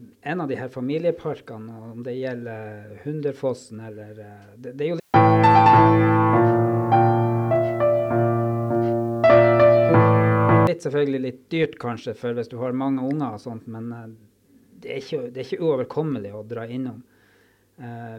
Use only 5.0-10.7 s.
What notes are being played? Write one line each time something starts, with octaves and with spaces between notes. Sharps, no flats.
A2 E3 G5
A5
G5
A5
A2 E3
A#2
A#2 G5
A#2 E5
D5
A#2
A#2
E5
A#2 D5
D5
A2 E3
A2 E3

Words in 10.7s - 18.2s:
litt selvfølgelig litt dyrt kanskje for hvis du har mange unger og sånt, men eh, det er ikke, det er ikke uoverkommelig å dra innom. Uh,